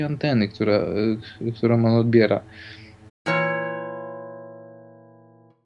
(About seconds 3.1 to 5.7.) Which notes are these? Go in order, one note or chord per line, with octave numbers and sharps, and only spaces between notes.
A#2 E3 C#5